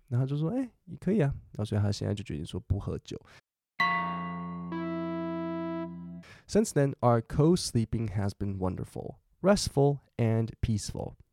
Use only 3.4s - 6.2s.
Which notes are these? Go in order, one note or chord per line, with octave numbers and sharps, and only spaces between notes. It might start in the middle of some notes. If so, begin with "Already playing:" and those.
F2 F5 A#5 C#6 B6
E4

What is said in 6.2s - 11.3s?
Since then, our co-sleeping has been wonderful. restful and peaceful.